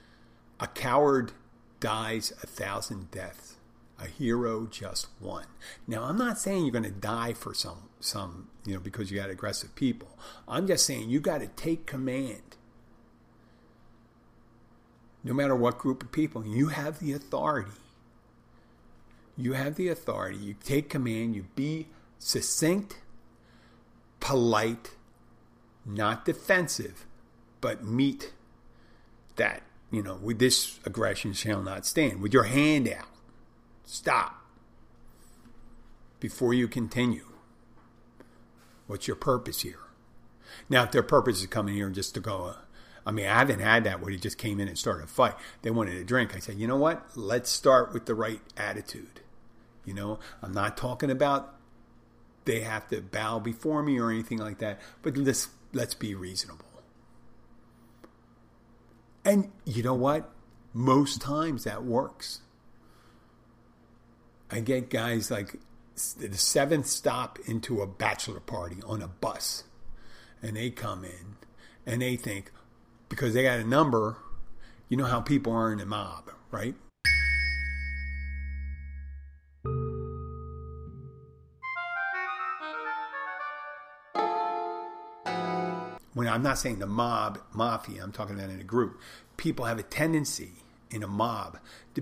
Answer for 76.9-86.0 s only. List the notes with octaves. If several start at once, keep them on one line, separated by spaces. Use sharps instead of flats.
C#2 G#6 A#6 C#7
D#2 C3 G4 A4 D#6
C6
F5
G5
F#4
D#6
E6
D#4
A#4
A5
C#5
F#5
D5
F4 G#4 A4
G#2 E3 F3 B3 E4 F#4 F#5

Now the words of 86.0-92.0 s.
When I'm not saying the mob mafia, I'm talking about in a group. People have a tendency in a mob to